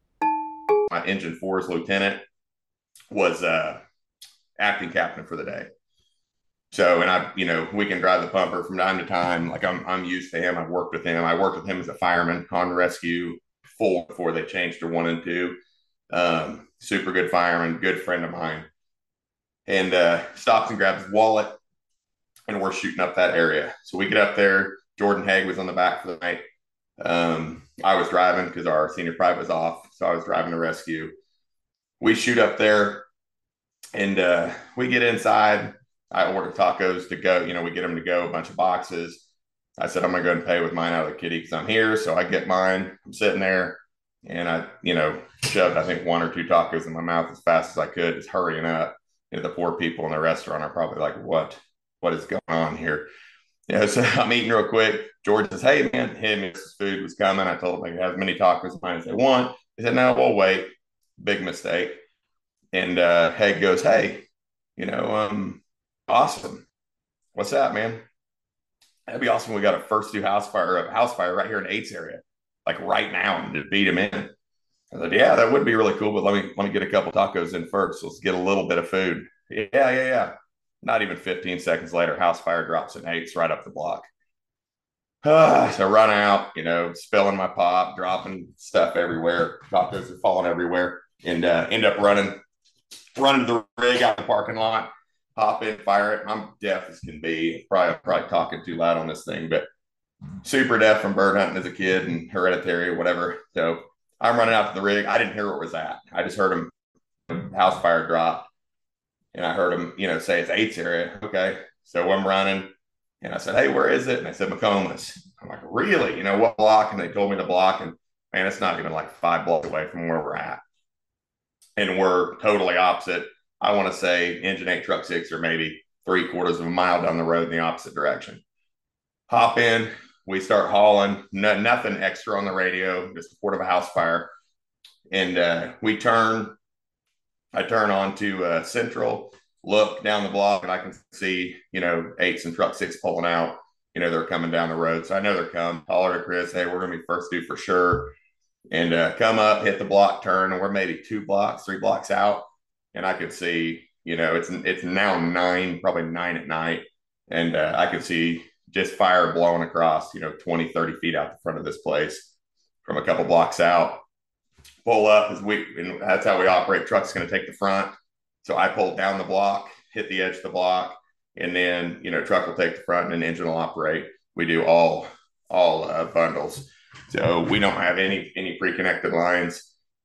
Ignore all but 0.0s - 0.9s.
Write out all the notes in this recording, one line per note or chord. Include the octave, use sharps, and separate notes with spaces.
D#4 A5
G#4 G#5